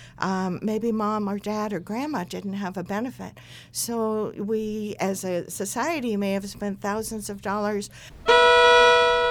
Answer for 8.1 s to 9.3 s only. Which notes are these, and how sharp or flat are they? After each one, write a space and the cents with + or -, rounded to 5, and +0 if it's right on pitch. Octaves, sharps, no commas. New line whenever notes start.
B4 -30 E5 +0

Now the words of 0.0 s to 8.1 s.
um, maybe mom or dad or grandma didn't have a benefit. So we, as a society, may have spent thousands of dollars